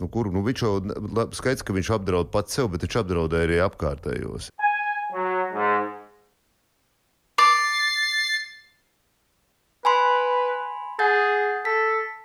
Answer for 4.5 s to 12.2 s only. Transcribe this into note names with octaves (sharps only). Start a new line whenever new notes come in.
G#5
F#3
G#2
D6 A6 C7
B4 G#5 B5 C6
G#4 F#5 G6 A6
A4 B6